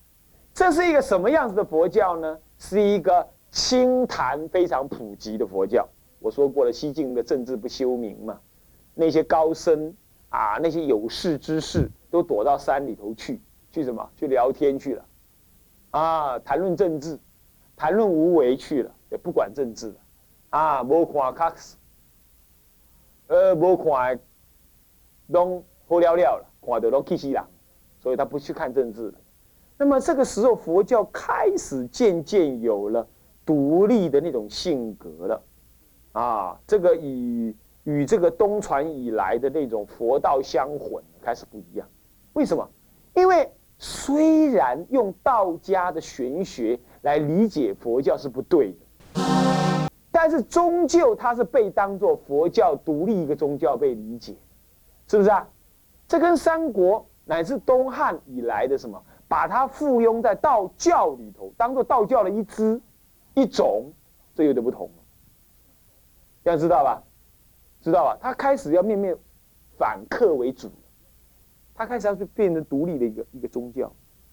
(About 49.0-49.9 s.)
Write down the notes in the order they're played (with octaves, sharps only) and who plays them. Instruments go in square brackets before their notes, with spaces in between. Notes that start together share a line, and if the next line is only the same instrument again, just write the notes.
[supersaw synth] D#3 F#3 C4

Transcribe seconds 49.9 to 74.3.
但是终究它是被当作佛教独立一个宗教被理解，是不是啊？这跟三国乃至东汉以来的什么，把它附庸在道教里头，当做道教的一支一种，这有点不同了。要知道吧？知道吧？他开始要面面反客为主，他开始要去变成独立的一个一个宗教。